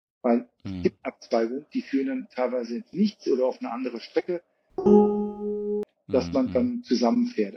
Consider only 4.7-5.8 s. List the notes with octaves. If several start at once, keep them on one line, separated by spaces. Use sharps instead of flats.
F#4
G#3 G#4